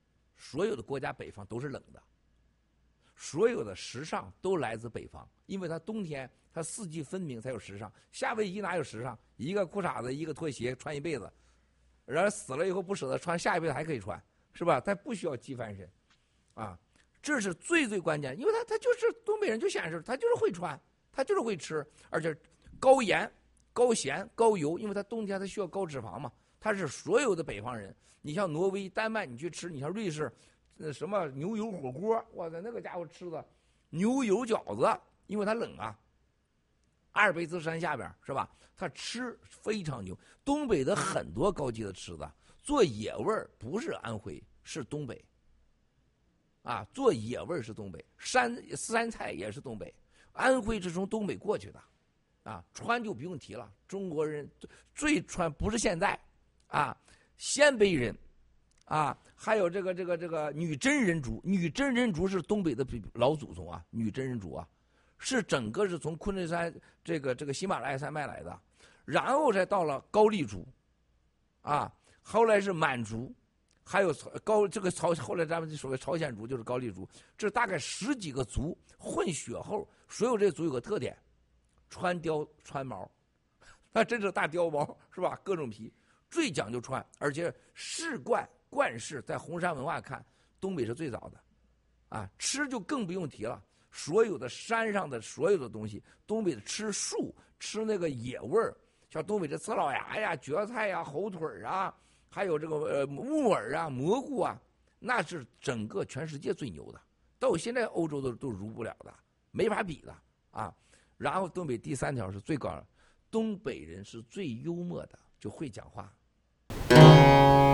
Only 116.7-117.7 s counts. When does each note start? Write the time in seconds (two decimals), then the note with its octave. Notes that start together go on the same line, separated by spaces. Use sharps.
116.90 B2
116.96 D#3
117.01 C#3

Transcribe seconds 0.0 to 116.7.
所有的国家北方都是冷的。所有的时尚都来自北方，因为它冬天它四季分明才有时尚。夏威夷哪有时尚？一个裤衩子，一个拖鞋穿一辈子，然后死了以后不舍得穿，下一辈子还可以穿，是吧？他不需要机翻身，啊，这是最最关键，因为他他就是东北人就显示他就是会穿，他就是会吃，而且高盐、高咸、高油，因为他冬天他需要高脂肪嘛。他是所有的北方人，你像挪威、丹麦，你去吃，你像瑞士。那什么牛油火锅，哇塞，那个家伙吃的牛油饺子，因为它冷啊。阿尔卑斯山下边是吧？他吃非常牛。东北的很多高级的吃的，做野味儿不是安徽，是东北。啊，做野味儿是东北，山山菜也是东北，安徽是从东北过去的。啊，穿就不用提了，中国人最穿不是现在，啊，鲜卑人。啊，还有这个这个这个女真人族，女真人族是东北的老祖宗啊，女真人族啊，是整个是从昆仑山这个这个喜马拉雅山脉来的，然后才到了高丽族，啊，后来是满族，还有朝高这个朝后来咱们所谓朝鲜族就是高丽族，这大概十几个族混血后，所有这族有个特点，穿貂穿毛，那真是大貂毛是吧？各种皮，最讲究穿，而且士冠。冠式在红山文化看，东北是最早的，啊，吃就更不用提了。所有的山上的所有的东西，东北的吃树，吃那个野味儿，像东北的刺老牙呀、蕨菜呀、猴腿儿啊，还有这个呃木耳啊、蘑菇啊，那是整个全世界最牛的。到现在欧洲都都如不了的，没法比的啊。然后东北第三条是最高，东北人是最幽默的，就会讲话。